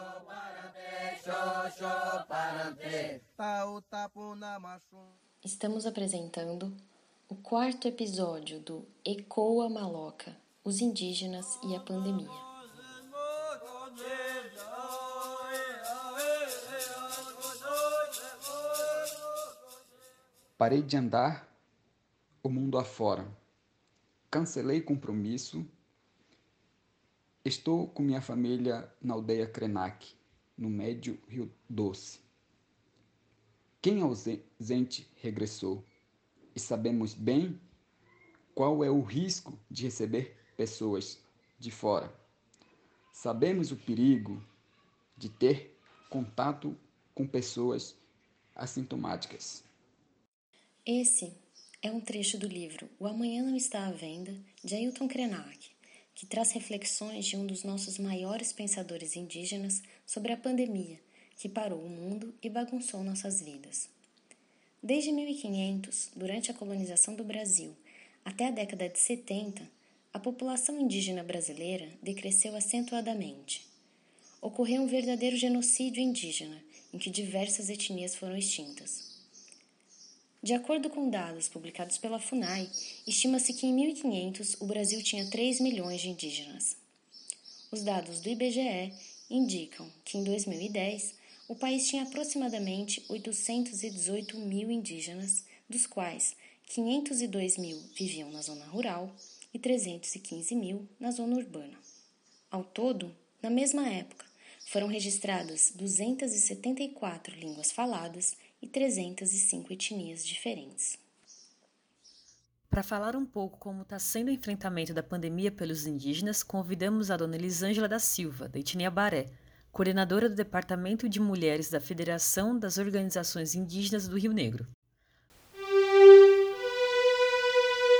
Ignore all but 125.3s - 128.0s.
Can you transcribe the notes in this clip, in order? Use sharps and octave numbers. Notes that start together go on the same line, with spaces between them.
G4
B4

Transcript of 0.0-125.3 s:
Xoxô parante, tau tapu na machum. Estamos apresentando o quarto episódio do Ecoa Maloca, os indígenas e a pandemia. Parei de andar o mundo afora. Cancelei compromisso. Estou com minha família na aldeia Krenak, no médio Rio Doce. Quem ausente regressou e sabemos bem qual é o risco de receber pessoas de fora. Sabemos o perigo de ter contato com pessoas assintomáticas. Esse é um trecho do livro O Amanhã Não Está à Venda, de Ailton Krenak, que traz reflexões de um dos nossos maiores pensadores indígenas sobre a pandemia que parou o mundo e bagunçou nossas vidas. Desde 1500, durante a colonização do Brasil, até a década de 70, a população indígena brasileira decresceu acentuadamente. Ocorreu um verdadeiro genocídio indígena, em que diversas etnias foram extintas. De acordo com dados publicados pela FUNAI, estima-se que em 1500 o Brasil tinha 3 milhões de indígenas. Os dados do IBGE indicam que em 2010 o país tinha aproximadamente 818 mil indígenas, dos quais 502 mil viviam na zona rural e 315 mil na zona urbana. Ao todo, na mesma época, foram registradas 274 línguas faladas e 305 etnias diferentes. Para falar um pouco como está sendo o enfrentamento da pandemia pelos indígenas, convidamos a dona Elisângela da Silva, da etnia Baré, coordenadora do Departamento de Mulheres da Federação das Organizações Indígenas do Rio Negro.